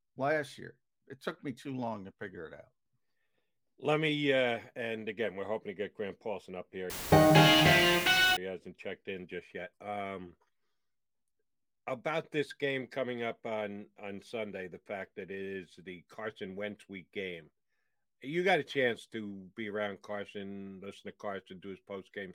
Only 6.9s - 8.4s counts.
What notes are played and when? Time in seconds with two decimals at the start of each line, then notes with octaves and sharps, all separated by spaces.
7.12 D#3 D#5 F#5
7.35 D#3 G#4 F5 A5
7.65 F3 E5
8.07 F#4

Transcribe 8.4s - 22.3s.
He hasn't checked in just yet. Um, about this game coming up on on Sunday, the fact that it is the Carson Wentz week game. You got a chance to be around Carson, listen to Carson do his post game